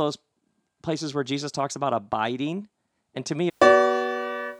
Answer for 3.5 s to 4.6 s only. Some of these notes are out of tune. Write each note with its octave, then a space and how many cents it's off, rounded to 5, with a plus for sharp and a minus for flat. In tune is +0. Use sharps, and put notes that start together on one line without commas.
B3 -25 F#4 +30 D5 -25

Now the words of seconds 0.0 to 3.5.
those places where Jesus talks about abiding, and to me,